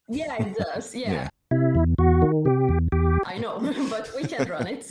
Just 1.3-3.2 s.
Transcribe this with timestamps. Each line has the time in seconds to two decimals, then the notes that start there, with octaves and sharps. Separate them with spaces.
1.51 C3 E4
1.75 E2
1.98 E2 F#4
2.22 D#3
2.45 C3 G4
2.69 E2
2.92 E2 G4